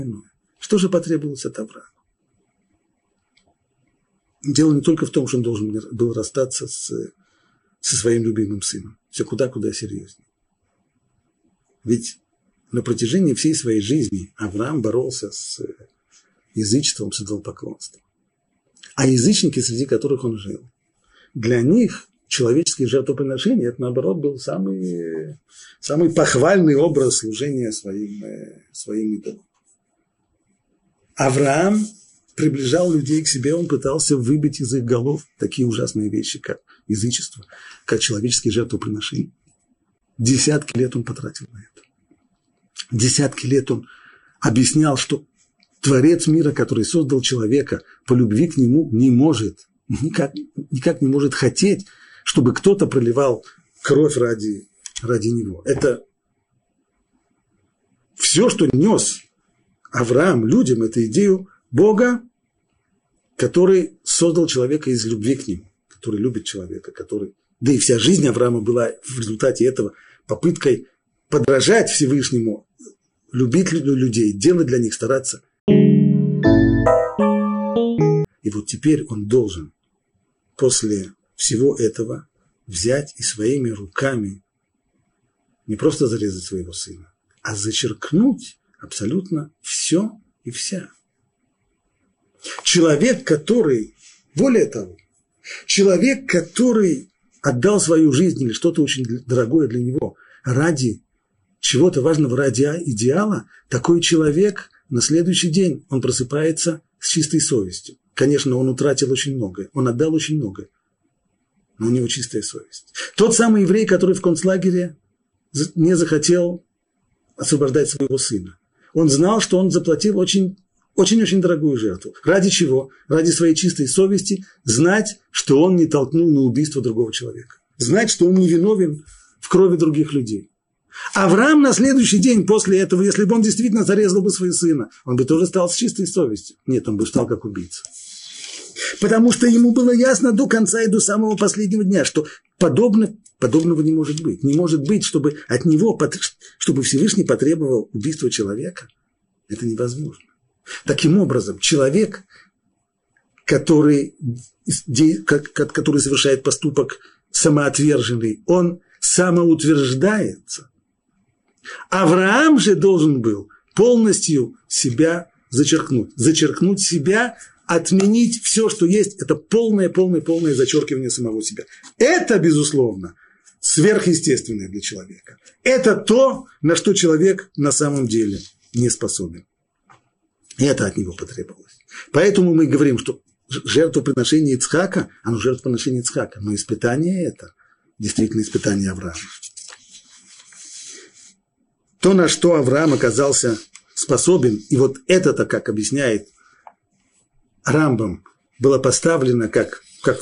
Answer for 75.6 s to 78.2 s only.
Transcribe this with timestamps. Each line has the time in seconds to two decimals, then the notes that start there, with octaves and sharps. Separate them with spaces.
75.68 D3 F#3 G#3
76.43 G1 A#2 C#4 E4 A4 A6
76.86 B4 C5 D#5 E5 G5 A#5
77.19 G#3 C#5 A5 D6
77.76 A#3
77.98 D#3 G#4